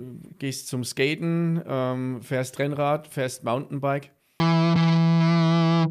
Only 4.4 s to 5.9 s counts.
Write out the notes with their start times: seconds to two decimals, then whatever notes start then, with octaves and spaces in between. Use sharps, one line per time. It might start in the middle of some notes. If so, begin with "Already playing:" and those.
Already playing: E3
4.76 E3